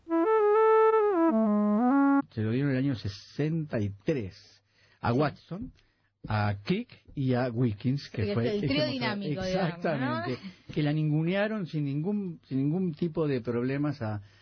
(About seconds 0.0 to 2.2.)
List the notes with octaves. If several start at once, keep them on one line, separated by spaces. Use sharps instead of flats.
E4
A4
G#4
A4
A4
G#4
E4
A3
G#3
B3
C#4